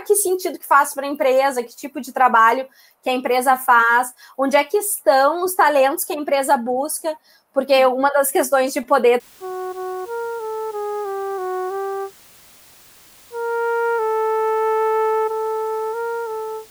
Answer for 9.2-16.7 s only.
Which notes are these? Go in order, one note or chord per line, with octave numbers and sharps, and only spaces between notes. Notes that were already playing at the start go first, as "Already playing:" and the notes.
F#4
F#4
A#4
A4
G#4
G4
F#4
G4
A#4
A4
A4
A#4
A4